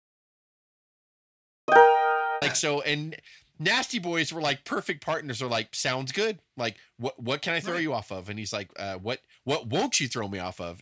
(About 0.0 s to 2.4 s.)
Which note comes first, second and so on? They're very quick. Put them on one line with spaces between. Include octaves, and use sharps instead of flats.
D#5 G5 A#4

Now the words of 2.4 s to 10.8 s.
like, so, and Nasty Boys were like perfect partners. They're like, sounds good. Like, what what can I throw Right. you off of? And he's like, uh, what what won't you throw me off of?